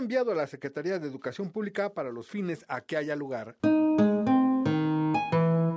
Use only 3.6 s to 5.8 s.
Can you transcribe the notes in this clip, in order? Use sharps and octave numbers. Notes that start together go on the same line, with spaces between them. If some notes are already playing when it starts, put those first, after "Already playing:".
D#4
G#3
C4
D#3
G#5
E3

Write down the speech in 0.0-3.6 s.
enviado a la Secretaría de Educación Pública para los fines a que haya lugar.